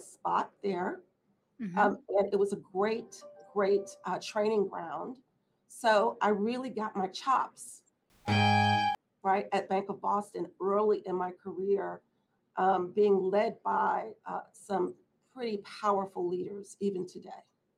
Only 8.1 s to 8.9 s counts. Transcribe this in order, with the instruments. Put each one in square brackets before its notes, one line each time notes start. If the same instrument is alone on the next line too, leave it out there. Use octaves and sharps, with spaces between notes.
[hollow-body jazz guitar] G#2 [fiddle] G5 [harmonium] G#5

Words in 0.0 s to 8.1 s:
spot there. Mhm. Um, and it was a great, great uh, training ground. So I really got my chops,